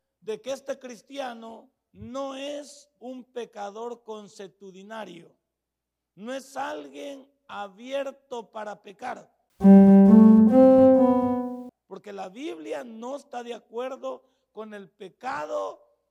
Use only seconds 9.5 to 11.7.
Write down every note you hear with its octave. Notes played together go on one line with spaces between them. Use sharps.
G3
A3
C4
B3